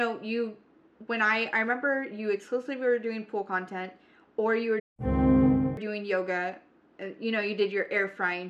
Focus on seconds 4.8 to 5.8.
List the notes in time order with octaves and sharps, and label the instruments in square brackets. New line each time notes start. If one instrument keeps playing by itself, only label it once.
[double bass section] C#2 G2 D#3 C4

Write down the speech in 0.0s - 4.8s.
know, you when I I remember you exclusively were doing pool content or you were